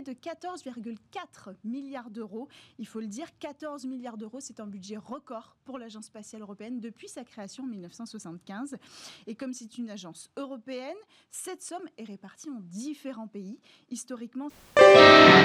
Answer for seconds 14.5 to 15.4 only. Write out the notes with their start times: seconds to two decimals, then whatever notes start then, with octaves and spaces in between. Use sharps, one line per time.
14.77 G4 C5 D5
14.96 D#4 E5
15.27 F#2 D3